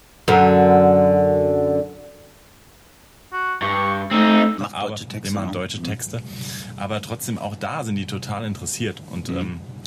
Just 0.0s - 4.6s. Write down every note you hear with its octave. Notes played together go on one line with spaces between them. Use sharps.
F#2 D3
F#4
G2 C#6
A3 C4 D#4 E6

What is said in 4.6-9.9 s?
Die aber deutsche Texte, immer deutsche Texte. Aber trotzdem auch da sind die total interessiert und mhm. ähm,